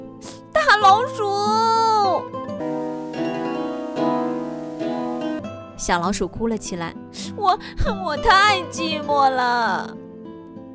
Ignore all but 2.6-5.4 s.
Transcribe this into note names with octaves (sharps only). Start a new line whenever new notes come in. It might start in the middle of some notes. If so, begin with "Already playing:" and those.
Already playing: D#3 G3 B3 A#4
E3 G3 B3 C#5
C#5
B4
C#4
D#4
D#3 G#3 B3 E4
E3 G#3 B3
D#4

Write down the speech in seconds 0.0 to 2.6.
大老鼠！